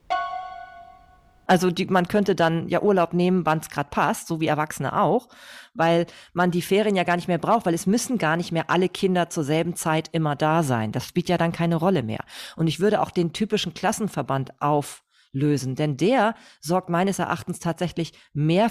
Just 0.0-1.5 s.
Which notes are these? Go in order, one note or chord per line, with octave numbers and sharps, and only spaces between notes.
F5 F#5 C#6 F#6